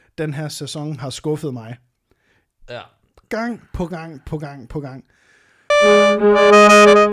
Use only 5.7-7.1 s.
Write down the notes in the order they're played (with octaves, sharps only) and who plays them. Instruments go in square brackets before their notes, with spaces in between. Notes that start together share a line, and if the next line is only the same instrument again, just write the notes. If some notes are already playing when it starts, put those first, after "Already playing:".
Already playing: [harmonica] D5
[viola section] G#3
G#3
[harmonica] D5
D#5
D#5
D5
D#5